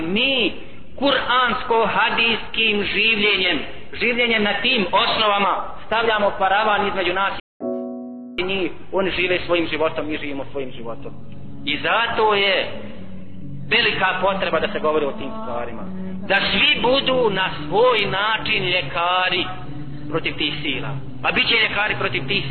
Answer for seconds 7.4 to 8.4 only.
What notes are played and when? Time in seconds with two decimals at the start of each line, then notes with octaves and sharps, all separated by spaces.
7.60 B3 F#4 C#5 E5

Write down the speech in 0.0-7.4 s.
mi kuransko-hadijskim življenjem življenjem na tim osnovama stavljamo paravan između nas